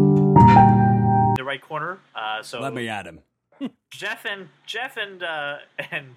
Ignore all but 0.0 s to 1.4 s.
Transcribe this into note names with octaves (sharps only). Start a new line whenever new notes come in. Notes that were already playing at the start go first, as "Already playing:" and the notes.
Already playing: D3 G3
A#2 G3 A#5
G5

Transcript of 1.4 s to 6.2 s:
the right corner. Uh, so Let me at him. Jeff and Jeff and uh, and